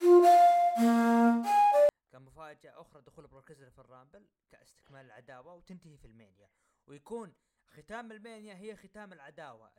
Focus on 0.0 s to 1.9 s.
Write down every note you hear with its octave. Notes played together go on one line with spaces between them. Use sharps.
F4
F5
A#3
G#5
D5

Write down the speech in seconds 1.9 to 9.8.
كمفاجأة أخرى دخول بروكزر في ال Rumble كاستكمال العداوة وتنتهي في ال Mania. ويكون ختام ال Mania هي ختام العداوة.